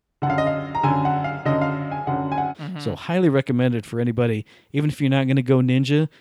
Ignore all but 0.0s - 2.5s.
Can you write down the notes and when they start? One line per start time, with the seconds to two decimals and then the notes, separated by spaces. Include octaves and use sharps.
0.22 D3 F#5
0.26 F#2 F5
0.38 D#5
0.47 F5
0.75 A#5
0.83 F#2 D3 G#5
1.05 F#5
1.24 F5
1.45 F#2 D3 D#5
1.61 F5
1.91 G#5
2.07 F#2 D3 F#5
2.32 G#5
2.38 F#5